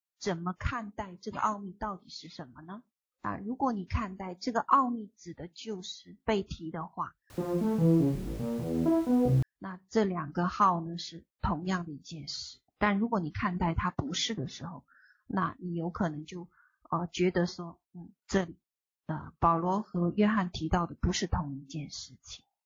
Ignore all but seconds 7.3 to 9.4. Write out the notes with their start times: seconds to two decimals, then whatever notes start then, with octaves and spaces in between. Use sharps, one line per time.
7.38 F3
7.61 A3
7.78 E3
8.00 C#3
8.13 D1
8.25 A1
8.39 A#2
8.58 E2
8.86 E4
9.07 B3
9.26 C2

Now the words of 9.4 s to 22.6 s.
那这两个号呢是同样的一件事。但如果你看待它不是的时候，那你有可能就。呃，觉得说，嗯，这里呃，保罗和约翰提到的不是同一件事情